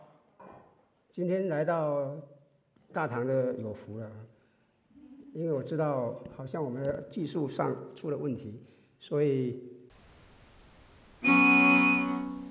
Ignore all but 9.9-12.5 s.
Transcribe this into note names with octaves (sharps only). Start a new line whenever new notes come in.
F#3 B3 C#4 D#7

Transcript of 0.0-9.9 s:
今天来到大堂的有福了，因为我知道好像我们的技术上出了问题，所以